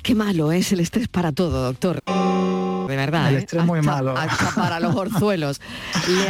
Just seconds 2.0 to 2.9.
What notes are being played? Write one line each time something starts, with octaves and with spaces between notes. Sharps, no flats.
F#2 D3 F#3 C4 G4